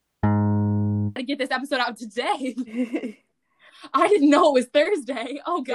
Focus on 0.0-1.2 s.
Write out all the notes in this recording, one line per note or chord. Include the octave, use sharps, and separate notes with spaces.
G#2